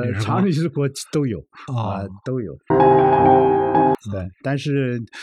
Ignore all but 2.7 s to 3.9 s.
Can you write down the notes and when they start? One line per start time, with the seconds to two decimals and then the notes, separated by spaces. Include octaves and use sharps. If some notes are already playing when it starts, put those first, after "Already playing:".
Already playing: C2 C3 D#3 A#5
2.80 G#5
2.99 G5
3.13 G#5
3.18 C2 C3 D#3
3.25 G5
3.74 C3 D#3 G#5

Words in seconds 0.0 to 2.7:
常任理事国都有啊、哦都有。